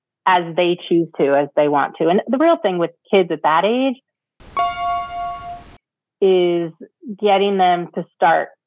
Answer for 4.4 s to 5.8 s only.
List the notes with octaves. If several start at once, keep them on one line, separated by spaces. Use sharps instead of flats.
F5 C#6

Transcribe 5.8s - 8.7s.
is getting them to start